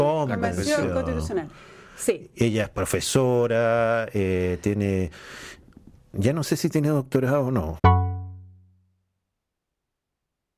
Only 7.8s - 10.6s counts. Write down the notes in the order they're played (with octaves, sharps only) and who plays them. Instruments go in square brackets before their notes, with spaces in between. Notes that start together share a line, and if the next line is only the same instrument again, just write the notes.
[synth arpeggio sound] F#2 A4 F#5 B5 C#6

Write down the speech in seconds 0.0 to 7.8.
convención, Constitucional. Sí. Ella es profesora, tiene ya no sé si tiene doctorado o no,